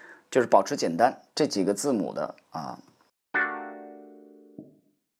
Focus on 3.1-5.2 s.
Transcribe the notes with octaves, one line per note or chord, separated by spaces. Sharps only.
A3 D4 F#4 G4 A#4 F5